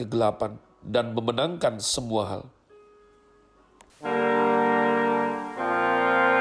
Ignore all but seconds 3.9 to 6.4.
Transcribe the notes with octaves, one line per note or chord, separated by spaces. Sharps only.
D3 G3 A#3
A#2 F3 C4 F4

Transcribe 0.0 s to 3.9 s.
kegelapan dan memenangkan semua hal.